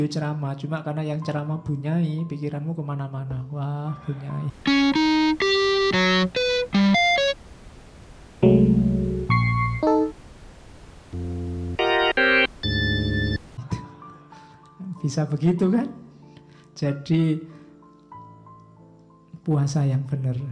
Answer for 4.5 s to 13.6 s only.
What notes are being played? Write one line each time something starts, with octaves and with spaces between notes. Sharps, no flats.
C#4
D#4
G4
F#3
B4
G3
F5
C#5
C2 F#3 G#3 A3
A#1 C#6 C7
D#4 A4
F2
F4 G4 A#4 D#5 F#5 A#5
C4 G4 A#4 C5 C#5 G5
D2 G#2 A6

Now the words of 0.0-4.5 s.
ceramah, cuma karena yang ceramah bunyai, pikiranmu ke mana-mana. Wah, bunyai